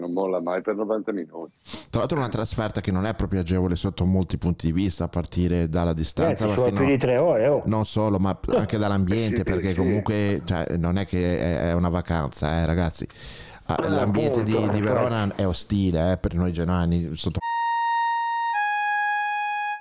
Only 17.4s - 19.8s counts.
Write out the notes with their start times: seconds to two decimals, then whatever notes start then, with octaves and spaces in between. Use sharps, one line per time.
17.42 A#5
18.54 G#5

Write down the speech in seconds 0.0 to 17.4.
non molla mai per 90 minuti. Tra l'altro una trasferta che non è proprio agevole sotto molti punti di vista, a partire dalla distanza, Eh, ma fino più di tre ore. Oh. non solo, ma anche dall'ambiente, Sì, perché sì. comunque cioè, non è che è, una vacanza, eh, ragazzi. Ah, Ah, L'ambiente di, di infatti. Verona è ostile eh, per noi genuani sotto